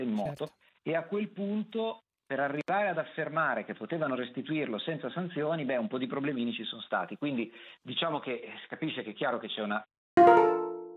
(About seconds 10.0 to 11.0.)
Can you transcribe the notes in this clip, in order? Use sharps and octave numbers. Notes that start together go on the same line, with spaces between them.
F4
A#4
A4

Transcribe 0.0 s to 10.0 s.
in moto certo. e a quel punto per arrivare ad affermare che potevano restituirlo senza sanzioni, beh, un po' di problemini ci sono stati. Quindi diciamo che si capisce che è chiaro che c'è una